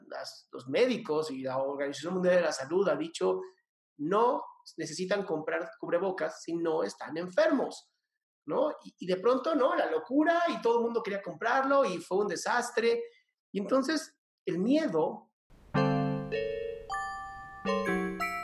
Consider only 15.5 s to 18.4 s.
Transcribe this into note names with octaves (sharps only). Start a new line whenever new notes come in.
D3 G3 C4 A4 C5 F5
A4 A#4 C#5
G5 D6 A6
G3 A4 A#4 C#5 C6
F#3 E4 G4 G#6 C#7
F5 E6 B6 C#7 D7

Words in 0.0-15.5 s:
los médicos y la Organización Mundial de la Salud ha dicho, no necesitan comprar cubrebocas si no están enfermos. ¿No? Y, de pronto, ¿no? La locura y todo el mundo quería comprarlo y fue un desastre. Y entonces el miedo,